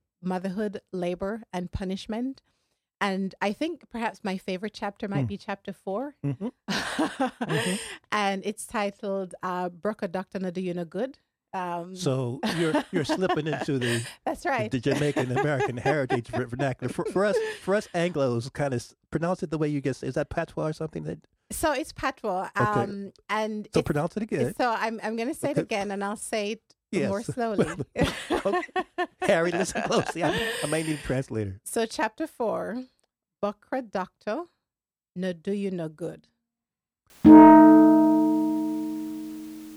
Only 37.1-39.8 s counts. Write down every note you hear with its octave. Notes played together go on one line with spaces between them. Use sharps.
A3 D#4